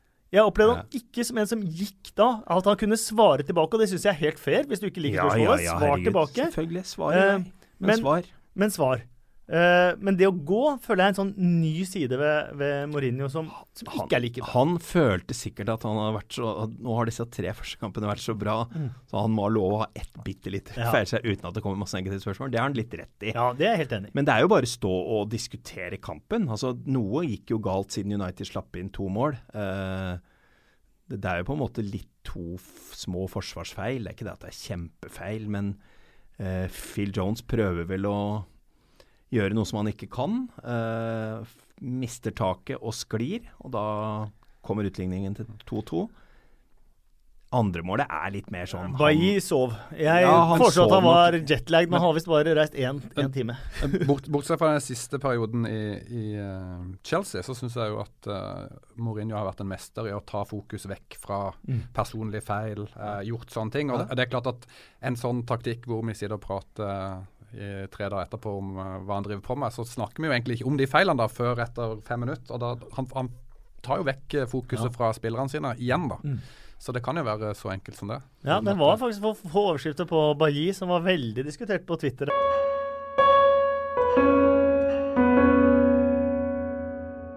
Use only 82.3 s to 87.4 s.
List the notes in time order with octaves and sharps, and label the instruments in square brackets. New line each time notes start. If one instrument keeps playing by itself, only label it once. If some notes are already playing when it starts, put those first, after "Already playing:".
Already playing: [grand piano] C#5
C#5
B4
C#4
B3
C#4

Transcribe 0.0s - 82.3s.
Jeg opplevde han ikke som en som gikk da. At han kunne svare tilbake, og det syns jeg er helt fair. Hvis du ikke liker spørsmålet, svar herregud. tilbake. Selvfølgelig. Svar, Eh, men, men- svar. Men svar. Eh, men det å gå føler jeg er en sånn ny side ved, ved Mourinho som, som ikke er like bra. Han følte sikkert at han har vært så Nå har disse tre første kampene vært så bra, så han må ha lov å ha ett bitte lite Ja. feil seg uten at det kommer masse negative spørsmål. Det har han litt rett i. Ja, det er jeg helt enig. Men det er jo bare stå og diskutere kampen. Altså, Noe gikk jo galt siden United slapp inn to mål. Uh, det, er jo på en måte litt to små forsvarsfeil. Det er ikke det at det er kjempefeil, men uh, Phil Jones prøver vel å gjøre noe som han ikke kan. eh, mister taket og sklir, og da kommer utligningen til 2-2. Andremålet er litt mer sånn Bailly sov. Jeg Ja, foreslo at han var jetlagd, men han har visst bare reist én time. Bort, bortsett fra den siste perioden i, i eh, Chelsea, så syns jeg jo at uh, Mourinho har vært en mester i å ta fokus vekk fra personlige feil, uh, gjort sånne ting. Og det, det er klart at en sånn taktikk hvor vi sitter og prater i tre dager etterpå om eh, hva han driver på med, så snakker vi jo egentlig ikke om de feilene da før etter fem minutter. og da, han, han tar jo vekk fokuset fokuset fra spillerne sine igjen, da. Så det kan jo være så enkelt som det. Ja, det var faktisk for få overskrifter på Bailly, som var veldig diskutert på Twitter